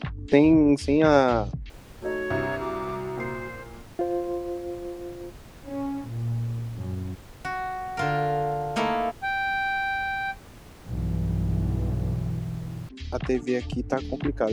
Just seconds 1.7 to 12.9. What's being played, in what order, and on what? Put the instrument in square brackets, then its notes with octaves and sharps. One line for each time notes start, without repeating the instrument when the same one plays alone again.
[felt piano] A3 D#4 [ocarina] F#4 [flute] C#5
[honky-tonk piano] C2 [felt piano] G2 C3
[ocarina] F#4 [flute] D6
[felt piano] A#2 C7 [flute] C5
[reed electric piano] F4 C5
[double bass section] C#4
A#2
F#2
[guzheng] F#4
D3 F4 A#4
A3 A#3 D#4 E4 A4
[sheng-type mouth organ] G5
[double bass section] B1 G2 E3